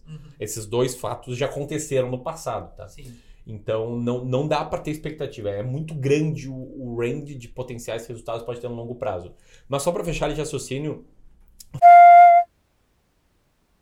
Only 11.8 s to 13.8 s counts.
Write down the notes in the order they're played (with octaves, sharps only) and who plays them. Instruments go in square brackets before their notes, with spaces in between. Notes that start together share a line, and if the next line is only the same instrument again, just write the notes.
[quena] F5